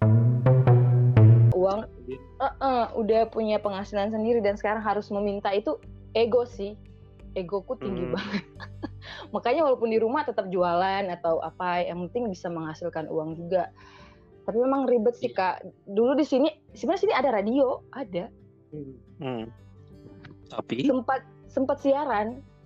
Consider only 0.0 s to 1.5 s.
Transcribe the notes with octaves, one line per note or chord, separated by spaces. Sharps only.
A2
A#2
B2
C3
B2
A2
A#2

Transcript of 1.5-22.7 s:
uang. Eh, udah punya penghasilan sendiri dan sekarang harus meminta itu ego sih. Egoku tinggi Hmm. banget. Makanya walaupun di rumah tetap jualan atau apa yang penting bisa menghasilkan uang juga. Tapi memang ribet sih kak. Dulu di sini sebenarnya sini ada radio ada. Hmm. tapi? Sempat sempat siaran.